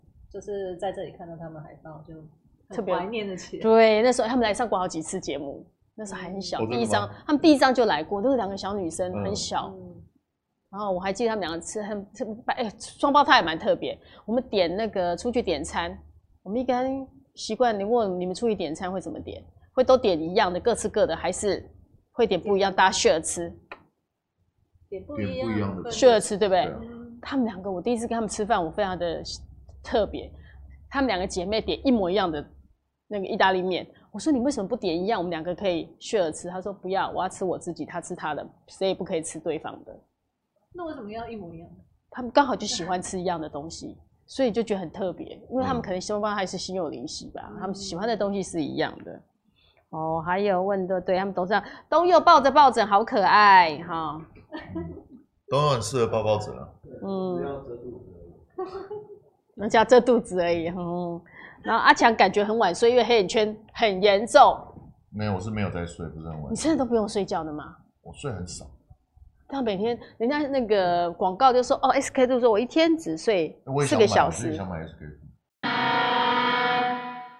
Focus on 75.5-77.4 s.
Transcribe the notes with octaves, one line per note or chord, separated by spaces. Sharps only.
B3 A#4